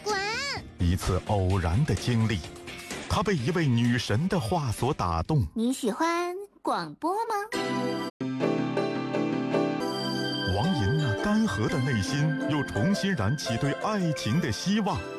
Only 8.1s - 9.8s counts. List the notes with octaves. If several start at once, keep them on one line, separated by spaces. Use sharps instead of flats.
C3
E3 A3 D4 G4
C3
E3 A3 D4 G4
C3
E3 A3 D4 G4
C3
E3 A3 D4 G4